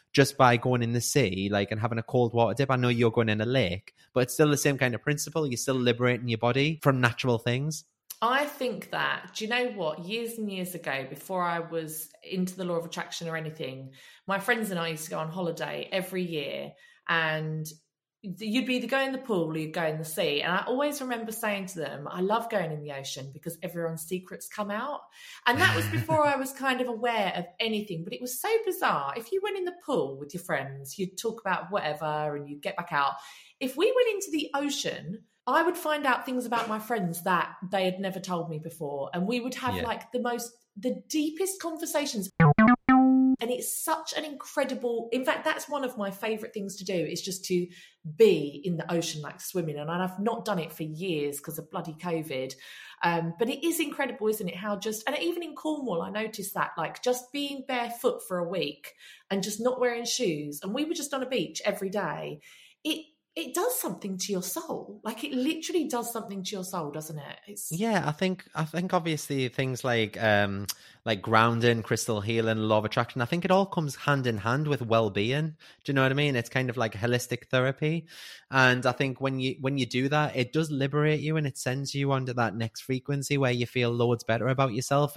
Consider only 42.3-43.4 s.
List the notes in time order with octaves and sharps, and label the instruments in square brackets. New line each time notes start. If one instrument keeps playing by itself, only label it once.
[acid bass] E3
D3
A3
B3
C4